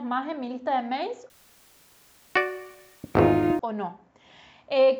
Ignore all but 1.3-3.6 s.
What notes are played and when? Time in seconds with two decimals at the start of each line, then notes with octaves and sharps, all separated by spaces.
2.35 F#4 D5
3.15 G#1 E2 G#2 D#4 F4